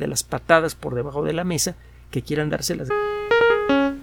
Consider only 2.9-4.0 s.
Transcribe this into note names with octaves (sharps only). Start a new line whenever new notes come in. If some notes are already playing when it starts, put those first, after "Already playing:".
Already playing: G#4
A#4
A#4
G#4
C#4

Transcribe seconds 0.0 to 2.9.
de las patadas por debajo de la mesa que quieran darse las